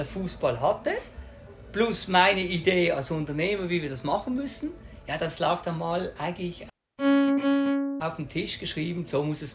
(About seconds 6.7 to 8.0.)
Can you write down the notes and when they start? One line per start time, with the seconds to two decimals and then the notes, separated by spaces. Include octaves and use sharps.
7.00 C#4
7.40 C#4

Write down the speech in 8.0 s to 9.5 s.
auf dem Tisch geschrieben, so muss es